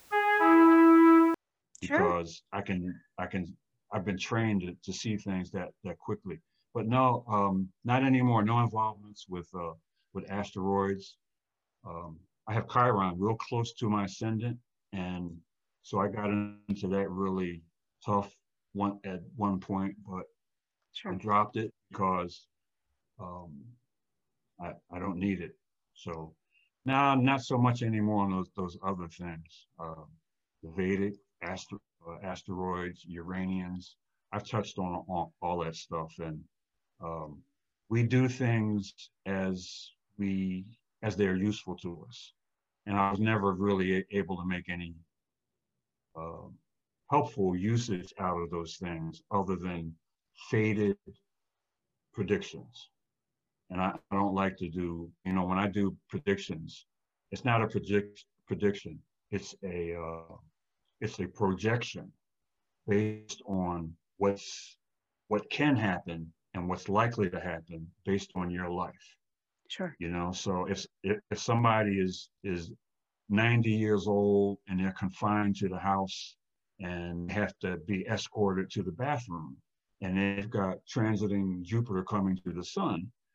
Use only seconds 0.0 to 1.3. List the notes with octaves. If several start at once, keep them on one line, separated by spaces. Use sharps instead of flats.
G#4
E4
E4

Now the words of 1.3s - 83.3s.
because sure. I can, I can, I've been trained to, to see things that, that quickly but no, um, not anymore. No involvements with uh, with asteroids. Um, I have Chiron real close to my ascendant, and so I got into that really tough one at one point, but sure. I dropped it because um, I I don't need it. So now not so much anymore on those those other things. Uh, the Vedic, astro, uh, asteroids, Uranians. I've touched on all, all that stuff, and um, we do things as we as they are useful to us, and I was never really able to make any uh, helpful usage out of those things other than faded predictions. And I, I don't like to do, you know, when I do predictions, it's not a predict, prediction. It's a, uh, it's a projection based on what's, what can happen and what's likely to happen based on your life. Sure. You know, so if, if somebody is, is 90 years old and they're confined to the house and have to be escorted to the bathroom and they've got transiting Jupiter coming to the sun,